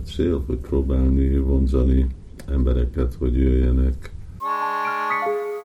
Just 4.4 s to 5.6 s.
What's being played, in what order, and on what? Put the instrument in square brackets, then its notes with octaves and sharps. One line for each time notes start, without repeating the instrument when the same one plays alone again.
[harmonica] G#3 D4 C#6
[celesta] A5
F6 D7
D#6 B6 C#7
G#4 F5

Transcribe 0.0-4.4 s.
cél, hogy próbálni vonzani embereket, hogy jöjjenek